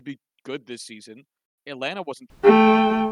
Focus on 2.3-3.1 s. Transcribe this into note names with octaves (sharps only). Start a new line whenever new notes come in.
A3 G5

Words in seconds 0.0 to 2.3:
to be good this season. Atlanta wasn't